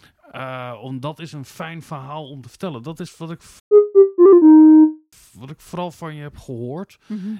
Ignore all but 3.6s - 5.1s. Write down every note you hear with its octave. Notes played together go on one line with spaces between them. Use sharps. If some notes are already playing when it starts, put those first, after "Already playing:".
G#4
G4
F4
G4
F4
D#4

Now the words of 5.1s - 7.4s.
wat ik vooral van je heb gehoord. Mhm.